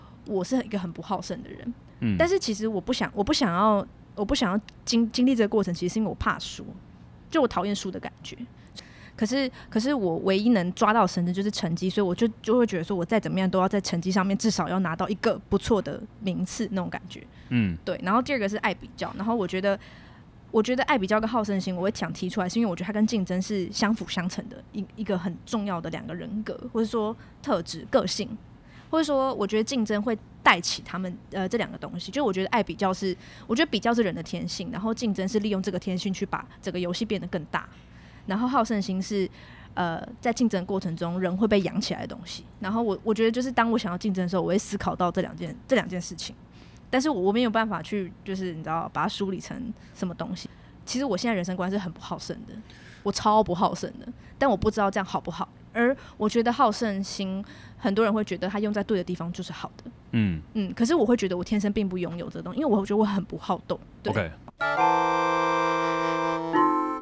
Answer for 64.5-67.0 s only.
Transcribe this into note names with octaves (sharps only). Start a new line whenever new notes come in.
D3 D4 D5 E5 G#5 F6
E3 A#4 C5 F#5 A5 D6
C4 D#4 F4 A4 C6